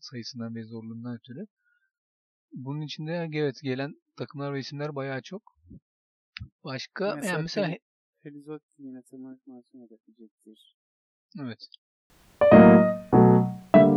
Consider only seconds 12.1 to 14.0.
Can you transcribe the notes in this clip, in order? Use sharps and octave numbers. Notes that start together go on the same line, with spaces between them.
D5
A2 F#3 A#3 D#5
B2 F#3 A3
D3 G3 A#3 E5